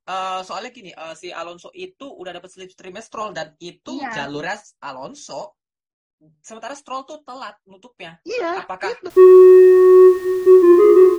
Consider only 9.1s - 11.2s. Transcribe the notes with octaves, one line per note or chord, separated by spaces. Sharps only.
F#4
F#4
F4
G#4
F#4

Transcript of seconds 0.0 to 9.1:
Eh, soalnya gini, eh, si Alonso itu udah dapat slipstream Stroll dan itu Iya. jalurnya Alonso. Sementara Stroll tuh telat nutupnya. Iya, Apakah itu.